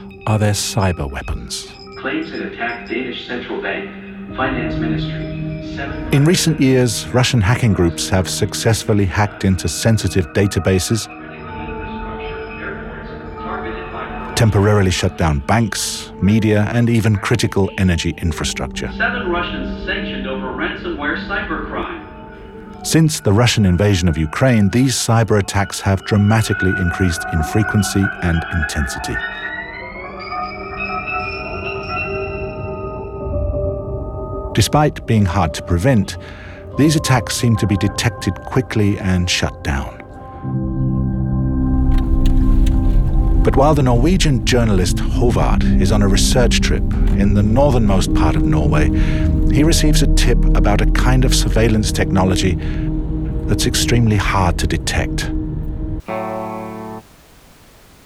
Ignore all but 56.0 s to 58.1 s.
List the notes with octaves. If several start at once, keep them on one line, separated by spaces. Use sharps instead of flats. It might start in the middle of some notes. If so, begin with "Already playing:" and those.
A2 F#3 A3